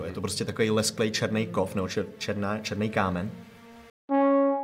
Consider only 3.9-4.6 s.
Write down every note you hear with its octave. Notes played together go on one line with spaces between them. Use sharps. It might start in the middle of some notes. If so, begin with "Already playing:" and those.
C#4